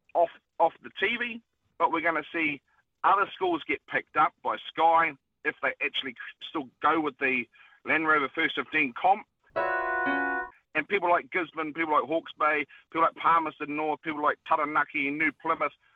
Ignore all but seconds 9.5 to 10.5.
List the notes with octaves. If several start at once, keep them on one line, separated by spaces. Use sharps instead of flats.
F4 F#4 B4 C#5 E5
C#4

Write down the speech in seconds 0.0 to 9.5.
off off the TV, but we're going to see other schools get picked up by Sky if they actually still go with the Land Rover First 15 comp.